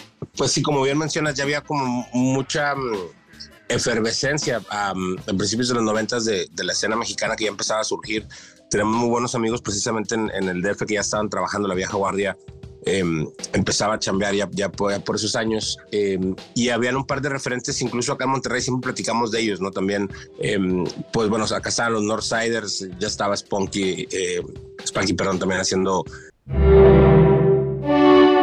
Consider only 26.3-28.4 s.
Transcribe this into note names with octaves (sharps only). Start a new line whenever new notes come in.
C#2 E3 F3 G3
D4 F#4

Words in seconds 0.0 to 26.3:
pues sí, como bien mencionas, ya había como mucha mm, efervescencia am, a principios de los noventas de, la escena mexicana que ya empezaba a surgir. Tenemos muy buenos amigos precisamente en, en el DF que ya estaban trabajando la vieja guardia. Em, empezaba a chambear ya, ya, por, esos años em, y habían un par de referentes, incluso acá en Monterrey siempre platicamos de ellos, ¿no? También, em, pues bueno, acá estaban los Northsiders, ya estaba Spunky, eh, Spunky, perdón, también haciendo